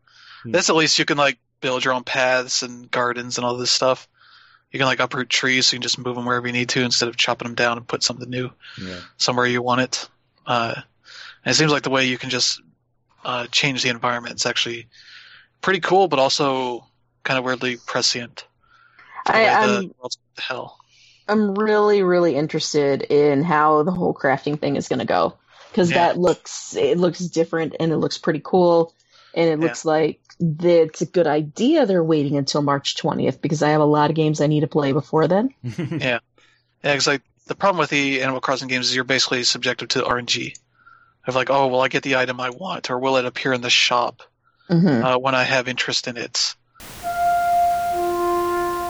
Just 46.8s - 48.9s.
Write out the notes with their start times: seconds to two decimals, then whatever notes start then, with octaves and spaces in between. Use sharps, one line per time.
47.05 F5
47.94 F4